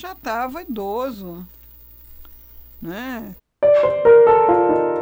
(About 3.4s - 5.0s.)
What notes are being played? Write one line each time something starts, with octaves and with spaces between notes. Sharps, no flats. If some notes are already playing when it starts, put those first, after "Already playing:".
D5
C5
A#4
A4
F4
D#4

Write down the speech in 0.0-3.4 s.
já estava idoso. Né?